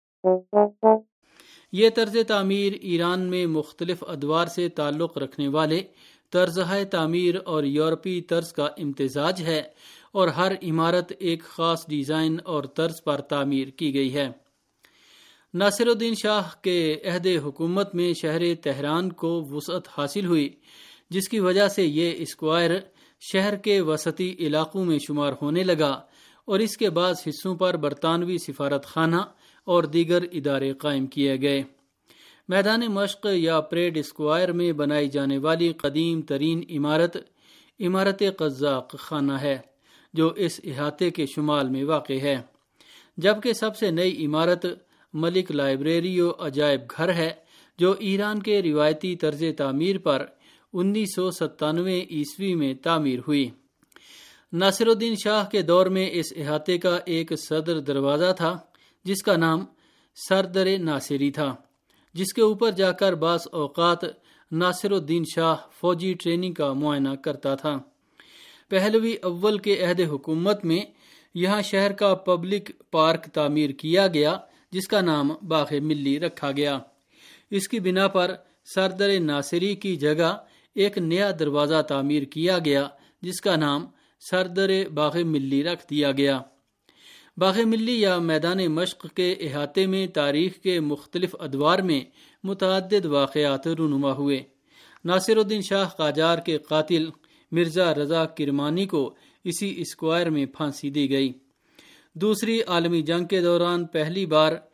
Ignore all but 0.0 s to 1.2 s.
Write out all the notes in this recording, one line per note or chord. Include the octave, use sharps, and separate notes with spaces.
F#3
G#3
A3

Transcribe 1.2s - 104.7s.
یہ طرز تعمیر ایران میں مختلف ادوار سے تعلق رکھنے والے طرز تعمیر اور یورپی طرز کا امتزاج ہے اور ہر عمارت ایک خاص ڈیزائن اور طرز پر تعمیر کی گئی ہے۔ ناصر الدین شاہ کے عہد حکومت میں شہر تہران کو وسعت حاصل ہوئی، جس کی وجہ سے یہ اسکوائر شہر کے وسطی علاقوں میں شمار ہونے لگا اور اس کے بعض حصوں پر برطانوی سفارت خانہ اور دیگر ادارے قائم کیے گئے۔ میدان مشق یا پریڈ اسکوائر میں بنائی جانے والی قدیم ترین عمارت عمارت قزاق خانہ ہے، جو اس احاطے کے شمال میں واقع ہے۔ جبکہ سب سے نئی عمارت ملک لائبریری و عجائب گھر ہے جو ایران کے روایتی طرز تعمیر پر انیس سو ستانوے عیسوی میں تعمیر ہوئی۔ ناصر الدین شاہ کے دور میں اس احاطے کا ایک صدر دروازہ تھا، جس کا نام سردر ناصری تھا، جس کے اوپر جا کر بعض اوقات ناصر الدین شاہ فوجی ٹریننگ کا معائنہ کرتا تھا۔ پہلوی اول کے عہد حکومت میں یہاں شہر کا پبلک پارک تعمیر کیا گیا۔ جس کا نام باغ ملی رکھا گیا۔ اس کی بنا پر سردر ناصری کی جگہ ایک نیا دروازہ تعمیر کیا گیا، جس کا نام سردر باغ ملی رکھ دیا گیا۔ باغ ملی یا میدان مشق کے احاطے میں تاریخ کے مختلف ادوار میں متعدد واقعات رونما ہوئے۔ ناصر الدین شاہ قاجار کے قاتل مرزا رضا کرمانی کو اسی اسکوائر میں پھانسی دی گئی۔ دوسری عالمی جنگ کے دوران پہلی بار